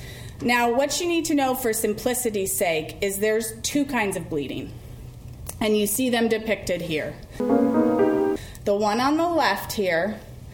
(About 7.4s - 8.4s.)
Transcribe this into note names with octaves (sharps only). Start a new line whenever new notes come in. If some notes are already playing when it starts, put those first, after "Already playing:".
Already playing: G#3 B3
A#3 C#4
B3 D#4
D#4 G4